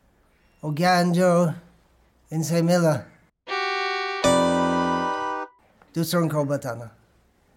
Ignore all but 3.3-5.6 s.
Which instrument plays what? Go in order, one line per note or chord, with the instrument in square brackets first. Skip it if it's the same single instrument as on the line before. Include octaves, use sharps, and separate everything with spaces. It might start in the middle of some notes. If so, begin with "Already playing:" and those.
[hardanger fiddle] F#4 G4
[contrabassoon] F2 [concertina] D#4 G4 B4 [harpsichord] D5 [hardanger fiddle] B5